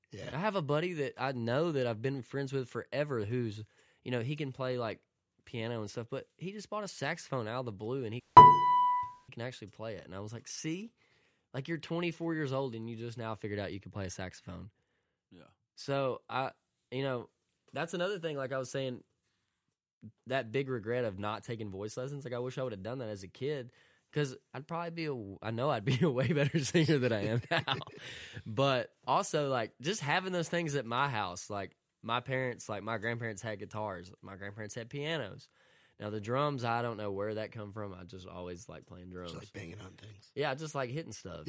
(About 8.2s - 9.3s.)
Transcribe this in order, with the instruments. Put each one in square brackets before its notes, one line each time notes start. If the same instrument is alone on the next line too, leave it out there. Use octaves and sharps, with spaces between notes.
[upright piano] B5